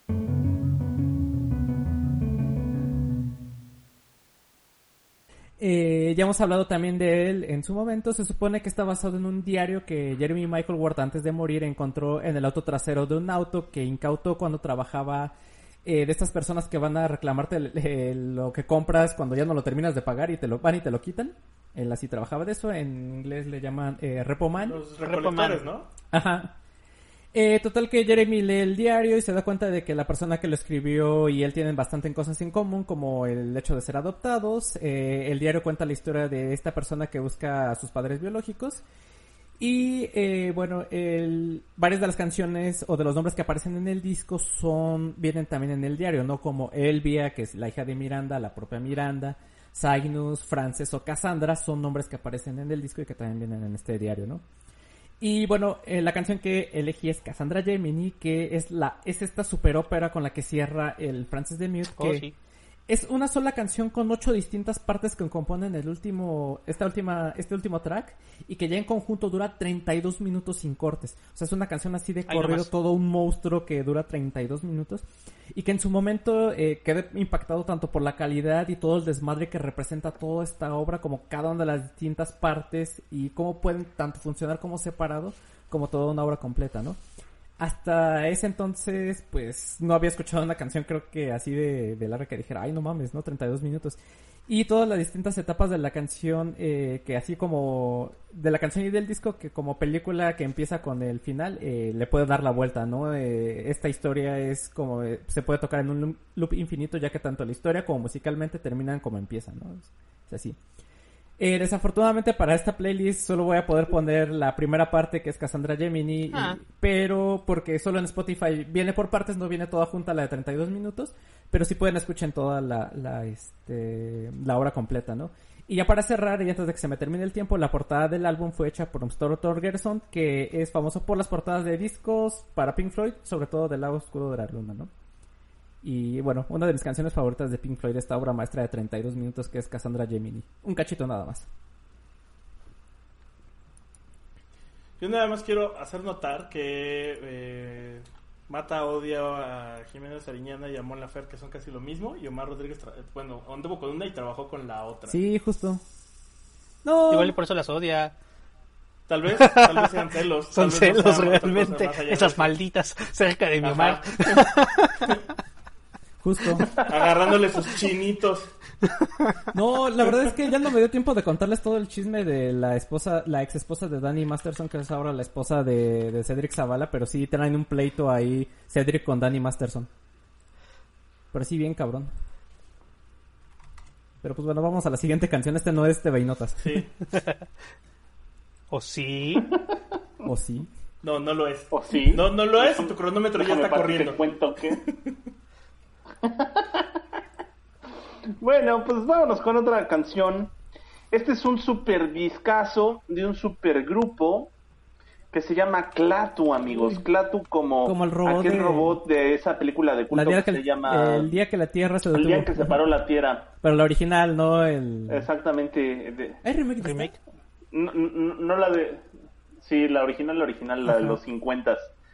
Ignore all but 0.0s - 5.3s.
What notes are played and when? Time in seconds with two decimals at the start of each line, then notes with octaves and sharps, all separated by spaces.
0.09 F#2 A3
0.28 C#3 B3
0.44 F#2 C#4
0.63 C#3
0.80 F#2 B3
0.97 C#3 C#4
1.15 E2
1.33 B2
1.51 C#2 B3
1.68 C#3 B3
1.85 E2 B3
2.03 C#3
2.21 C#2 A3
2.38 C#3 A3
2.56 C#2 B3
2.74 C#3
2.92 C#2
3.09 B2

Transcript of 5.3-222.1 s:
Eh, ya hemos hablado también de él en su momento. Se supone que está basado en un diario que Jeremy Michael Ward antes de morir encontró en el auto trasero de un auto que incautó cuando trabajaba eh, de estas personas que van a reclamarte el- el- lo que compras cuando ya no lo terminas de pagar y te lo van y te lo quitan. Él así trabajaba de eso. En inglés le llaman eh, repoman. Los recolectores, ¿no? Ajá. Eh, total que Jeremy lee el diario y se da cuenta de que la persona que lo escribió y él tienen bastante cosas en común, como el hecho de ser adoptados. Eh, el diario cuenta la historia de esta persona que busca a sus padres biológicos. Y eh, bueno, el, varias de las canciones o de los nombres que aparecen en el disco son vienen también en el diario, ¿no? Como Elvia, que es la hija de Miranda, la propia Miranda, Cygnus, Frances o Cassandra, son nombres que aparecen en el disco y que también vienen en este diario, ¿no? Y bueno, eh, la canción que elegí es Cassandra Gemini, que es la es esta super ópera con la que cierra el Francis de Mute, Oh, que sí. Es una sola canción con ocho distintas partes que componen el último, esta última, este último track y que ya en conjunto dura 32 minutos sin cortes. O sea, es una canción así de corrido, nomás. todo un monstruo que dura 32 minutos y que en su momento eh, quedé impactado tanto por la calidad y todo el desmadre que representa toda esta obra como cada una de las distintas partes y cómo pueden tanto funcionar como separado como toda una obra completa, ¿no? Hasta ese entonces, pues, no había escuchado una canción, creo que así de, de larga que dijera, ay, no mames, ¿no? 32 minutos. Y todas las distintas etapas de la canción, eh, que así como, de la canción y del disco, que como película que empieza con el final, eh, le puede dar la vuelta, ¿no? Eh, esta historia es como, eh, se puede tocar en un loop- infinito, ya que tanto la historia como musicalmente terminan como empiezan, ¿no? Es así. Eh, desafortunadamente para esta playlist solo voy a poder poner la primera parte que es Cassandra Gemini, y- Ah. pero porque solo en Spotify viene por partes, no viene toda junta la de 32 minutos, pero sí pueden escuchar toda la, la, este, la obra completa, ¿no? Y ya para cerrar, y antes de que se me termine el tiempo, la portada del álbum fue hecha por Stor Torgerson, que es famoso por las portadas de discos para Pink Floyd, sobre todo del lado oscuro de la luna, ¿no? Y bueno, una de mis canciones favoritas de Pink Floyd, esta obra maestra de 32 minutos que es Cassandra Gemini. Un cachito nada más. Yo nada más quiero hacer notar que eh, Mata odia a Jiménez Sariñana y a Mon Lafer, que son casi lo mismo, y Omar Rodríguez, tra- bueno, anduvo con una y trabajó con la otra. Sí, justo. No, Igual y por eso las odia. Tal vez, tal vez sean celos. Son tal vez no celos realmente. Esas malditas cerca de mi Ajá. Omar. justo. Agarrándole sus chinitos. No, la verdad es que ya no me dio tiempo de contarles todo el chisme de la esposa, la ex esposa de Danny Masterson, que es ahora la esposa de, de Cedric Zavala, pero sí traen un pleito ahí Cedric con Danny Masterson. Pero sí, bien cabrón. Pero pues bueno, vamos a la siguiente canción. Este no es de Beinotas. Sí. ¿O sí? ¿O sí? No, no lo es. ¿O sí? No, no lo es tu cronómetro ya está corriendo. Te cuento que... bueno, pues vámonos con otra canción. Este es un super discazo de un super grupo que se llama Clatu, amigos. Clatu como, Como el robot aquel de- robot de esa película de La culto día que que, se llama el día que la Tierra se El detuvo. día en que se paró la Tierra. Pero la original, no el... Exactamente. de- ¿Hay remake? no, no- no la de... Sí, la original, la original, la de los 50